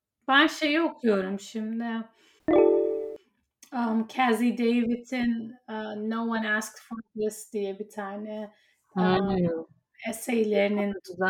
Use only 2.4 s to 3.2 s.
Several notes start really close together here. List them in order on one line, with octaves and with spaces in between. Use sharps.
D#4 F4 D5 G4 A4